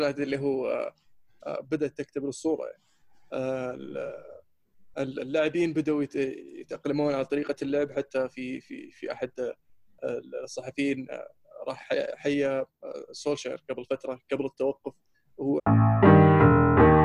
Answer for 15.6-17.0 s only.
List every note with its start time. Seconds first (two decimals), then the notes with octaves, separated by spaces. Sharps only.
15.66 A1
16.03 G2 D#3
16.40 E1
16.77 D#2 D#3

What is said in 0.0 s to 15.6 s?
يونايتد اللي هو آه، آه، بدأت تكتمل الصورة. ال- اللاعبين بدأوا يت- يتأقلمون على طريقة اللعب. حتى في في في أحد الصحفيين راح حيا سولشير قبل فترة قبل التوقف وهو